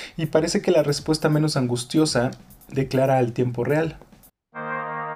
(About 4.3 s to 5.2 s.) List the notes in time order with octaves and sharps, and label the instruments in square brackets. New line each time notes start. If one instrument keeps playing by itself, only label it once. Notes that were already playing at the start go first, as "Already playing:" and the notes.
[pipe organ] D#3 A#3 C5